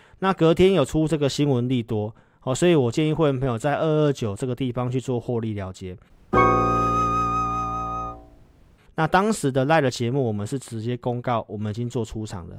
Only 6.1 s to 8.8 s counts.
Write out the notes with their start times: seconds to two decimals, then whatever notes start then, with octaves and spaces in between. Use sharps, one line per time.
6.33 A#1 F#4 B4 C#6 D#6 G6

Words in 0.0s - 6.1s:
那隔天有出这个新闻利多。好，所以我建议会员朋友在二二九这个地方去做获利了结。